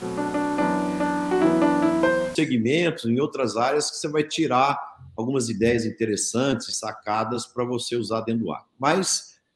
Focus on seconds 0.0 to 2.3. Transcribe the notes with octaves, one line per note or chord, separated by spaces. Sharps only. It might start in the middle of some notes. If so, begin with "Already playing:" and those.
Already playing: B2 F#3 A3 C4
D4
D4
F#2 E3 B3 D4
D4
F#4
F#2 E3 B3 E4
D4
E4
C5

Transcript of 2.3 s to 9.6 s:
segmentos, em outras áreas, que você vai tirar algumas ideias interessantes, sacadas para você usar dentro do agro. Mas